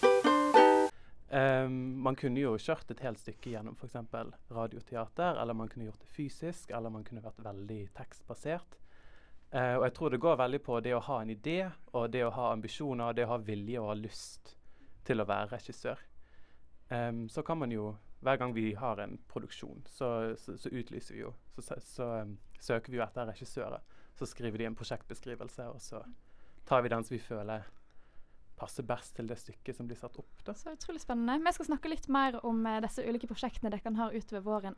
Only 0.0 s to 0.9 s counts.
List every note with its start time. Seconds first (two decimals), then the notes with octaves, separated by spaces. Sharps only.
0.03 G4 B4
0.24 D4 C5
0.54 D#4 G4 B4 A5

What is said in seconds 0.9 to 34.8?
Um, man kunne jo kjørt et helt stykke gjennom f.eks. radioteater, eller man kunne gjort det fysisk, eller man kunne vært veldig tekstbasert. Uh, og jeg tror det går veldig på det å ha en idé, og det å ha ambisjoner, og det å ha vilje og ha lyst til å være regissør. Um, så kan man jo hver gang vi har en produksjon, så, så, så utlyser vi jo. Så, så, så um, søker vi jo etter regissører. Så skriver de en prosjektbeskrivelse, og så tar vi den som vi føler passer best til det stykket som blir satt opp. da. Så utrolig spennende. Vi skal snakke litt mer om uh, disse ulike prosjektene dere kan ha utover våren